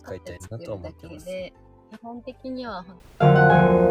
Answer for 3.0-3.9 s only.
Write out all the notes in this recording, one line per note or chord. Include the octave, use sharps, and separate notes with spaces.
F2 D3 F#3 A#3 F5
F#5
D2 D3 F3 A#3 G#5